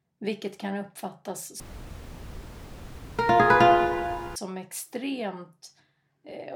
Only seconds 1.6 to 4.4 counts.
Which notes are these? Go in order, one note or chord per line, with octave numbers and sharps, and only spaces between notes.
A#4
F4
G#4
B4
F4